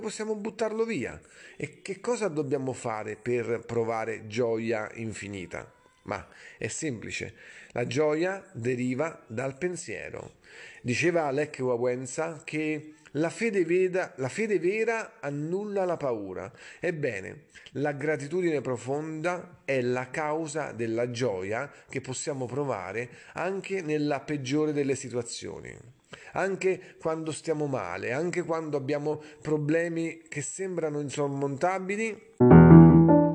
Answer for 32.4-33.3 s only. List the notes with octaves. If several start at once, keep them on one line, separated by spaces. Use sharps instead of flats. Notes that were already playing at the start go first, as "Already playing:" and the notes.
Already playing: B2
E2
E3
E3
D4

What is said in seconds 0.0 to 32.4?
possiamo buttarlo via. E che cosa dobbiamo fare per provare gioia infinita? Ma è semplice, la gioia deriva dal pensiero. Diceva Lech Wałęsa che la fede, veda, la fede vera annulla la paura. Ebbene, la gratitudine profonda è la causa della gioia che possiamo provare anche nella peggiore delle situazioni. Anche quando stiamo male, anche quando abbiamo problemi che sembrano insormontabili,